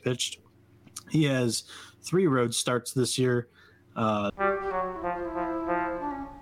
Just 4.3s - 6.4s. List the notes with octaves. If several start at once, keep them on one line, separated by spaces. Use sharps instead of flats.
G3 F#4
G4
G4
F#3 F#4
E4
F3 F4
F4
E4
F3
F3
D4
C#4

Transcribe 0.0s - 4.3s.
pitched. He has three road starts this year. Uh,